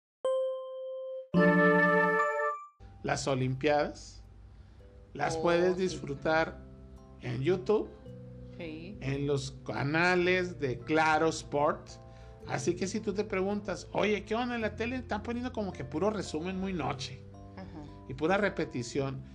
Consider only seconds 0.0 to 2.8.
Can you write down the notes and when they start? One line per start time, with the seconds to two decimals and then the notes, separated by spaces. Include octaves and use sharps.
0.25 C5
1.34 F3 F#3 D4 A4 D5
2.19 D6